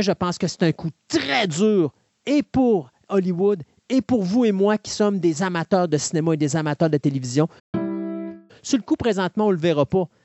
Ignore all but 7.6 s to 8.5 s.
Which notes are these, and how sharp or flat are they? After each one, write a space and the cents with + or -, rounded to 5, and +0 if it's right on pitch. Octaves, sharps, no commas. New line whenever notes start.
G3 +0 E4 +0 E5 +0